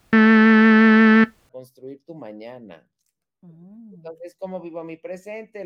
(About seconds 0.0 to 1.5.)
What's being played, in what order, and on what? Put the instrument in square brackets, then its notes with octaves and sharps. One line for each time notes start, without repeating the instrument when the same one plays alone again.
[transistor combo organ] A3